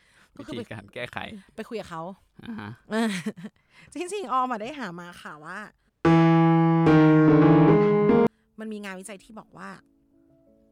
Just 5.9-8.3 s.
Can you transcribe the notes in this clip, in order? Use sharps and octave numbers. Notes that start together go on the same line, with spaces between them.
E3
D#3
D3
E3
G#3
A#3